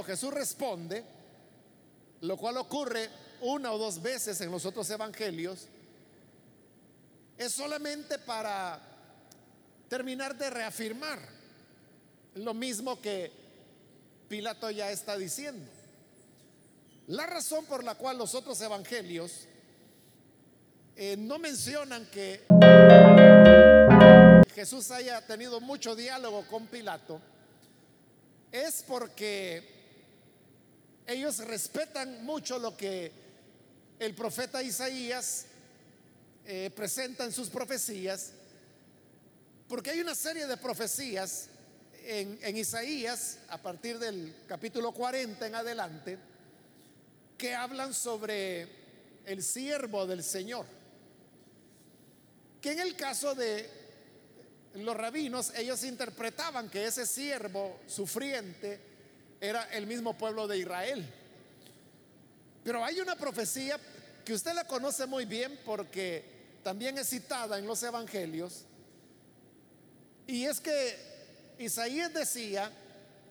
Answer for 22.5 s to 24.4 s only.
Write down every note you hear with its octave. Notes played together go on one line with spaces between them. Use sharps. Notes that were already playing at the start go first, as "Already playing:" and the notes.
Already playing: C3 F3 G#3
C3 C5 D#5
D5 F5
F3 G#3
C5 D#5
D2 C5 D#5
C3 F3 G#3 B3
C5 D#5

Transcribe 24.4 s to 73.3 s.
Jesús haya tenido mucho diálogo con Pilato es porque ellos respetan mucho lo que el profeta Isaías eh, presenta en sus profecías, porque hay una serie de profecías en, Isaías, a partir del capítulo 40 en adelante, que hablan sobre el siervo del Señor. Que en el caso de los rabinos, ellos interpretaban que ese siervo sufriente era el mismo pueblo de Israel. Pero hay una profecía que usted la conoce muy bien porque también es citada en los evangelios, y es que Isaías decía